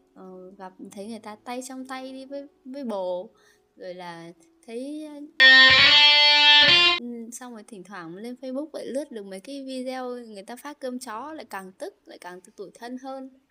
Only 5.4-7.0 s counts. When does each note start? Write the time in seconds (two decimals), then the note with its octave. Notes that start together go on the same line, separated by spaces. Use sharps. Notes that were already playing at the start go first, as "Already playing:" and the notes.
Already playing: C4
5.71 C4
5.79 C#4
5.87 D4
6.69 F4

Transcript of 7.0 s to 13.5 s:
xong rồi thỉnh thoảng lên Facebook lại lướt được mấy cái video người ta phát cơm chó lại càng tức lại càng tủi thân hơn.